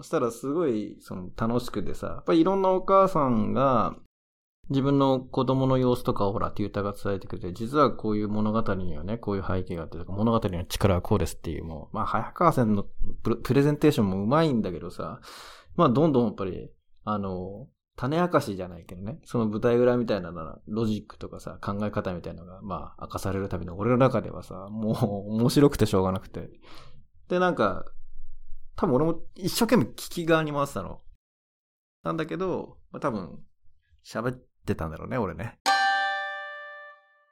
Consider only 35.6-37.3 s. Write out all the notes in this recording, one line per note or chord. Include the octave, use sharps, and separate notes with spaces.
D5 G5